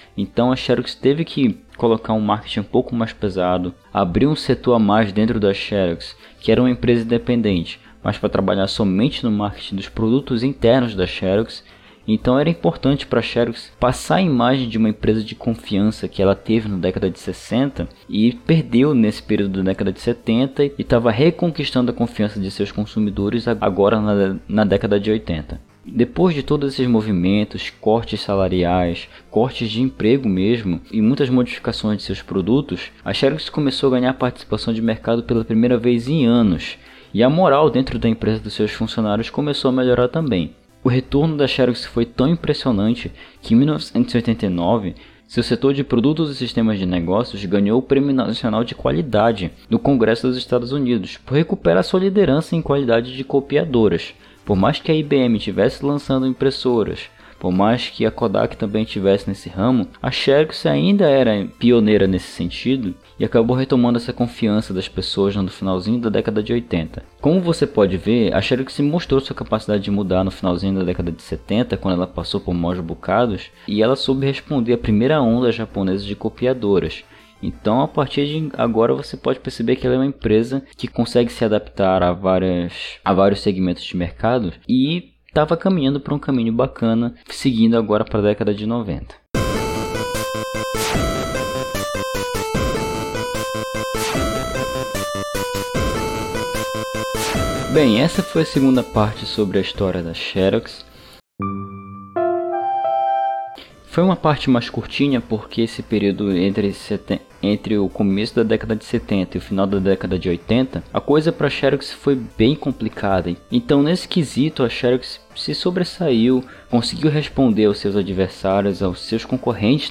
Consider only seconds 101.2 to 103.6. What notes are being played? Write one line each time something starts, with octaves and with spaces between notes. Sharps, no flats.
G2 D6
F4 E5
G5
E5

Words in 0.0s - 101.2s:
então a Xerox teve que colocar um marketing um pouco mais pesado, abrir um setor a mais dentro da Xerox, que era uma empresa independente, mas para trabalhar somente no marketing dos produtos internos da Xerox então era importante para a Xerox passar a imagem de uma empresa de confiança que ela teve na década de 60 e perdeu nesse período da década de 70 e estava reconquistando a confiança de seus consumidores agora na, na década de 80. Depois de todos esses movimentos, cortes salariais, cortes de emprego mesmo e muitas modificações de seus produtos, a Xerox começou a ganhar participação de mercado pela primeira vez em anos, e a moral dentro da empresa dos seus funcionários começou a melhorar também. O retorno da Xerox foi tão impressionante que em 1989 seu setor de produtos e sistemas de negócios ganhou o Prêmio Nacional de Qualidade do Congresso dos Estados Unidos por recuperar sua liderança em qualidade de copiadoras. Por mais que a IBM estivesse lançando impressoras, por mais que a Kodak também estivesse nesse ramo, a Xerox ainda era pioneira nesse sentido e acabou retomando essa confiança das pessoas no finalzinho da década de 80. Como você pode ver, a Xerox mostrou sua capacidade de mudar no finalzinho da década de 70, quando ela passou por maus bocados, e ela soube responder à primeira onda japonesa de copiadoras. Então, a partir de agora, você pode perceber que ela é uma empresa que consegue se adaptar a, várias, a vários segmentos de mercado e estava caminhando para um caminho bacana, seguindo agora para a década de 90. Bem, essa foi a segunda parte sobre a história da Xerox.